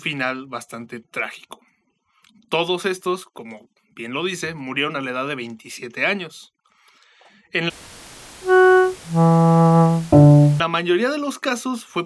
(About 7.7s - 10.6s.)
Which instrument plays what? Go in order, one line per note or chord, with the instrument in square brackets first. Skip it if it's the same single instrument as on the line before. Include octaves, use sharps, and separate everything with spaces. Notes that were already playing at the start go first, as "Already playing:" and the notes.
[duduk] F#4
E3
[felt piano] D3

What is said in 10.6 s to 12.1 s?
la mayoría de los casos fue